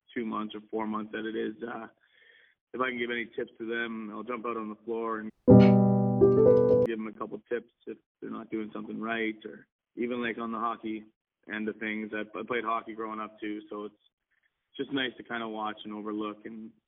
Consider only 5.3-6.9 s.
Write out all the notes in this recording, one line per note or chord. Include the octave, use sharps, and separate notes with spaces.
B2 G3 B3
G4
A4
B4
B4